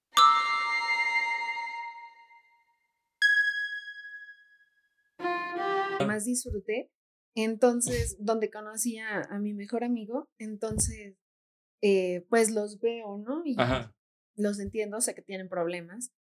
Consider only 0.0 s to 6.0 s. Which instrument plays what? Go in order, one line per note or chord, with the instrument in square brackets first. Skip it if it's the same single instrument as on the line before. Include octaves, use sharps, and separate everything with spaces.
[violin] A#5 C7 [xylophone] D6 E6
[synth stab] G#6
[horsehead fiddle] F4
G4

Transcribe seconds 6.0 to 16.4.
que más disfruté. Entonces, donde conocí a, a mi mejor amigo, entonces, eh, pues los veo, ¿no? Y Ajá. los entiendo, sé que tienen problemas.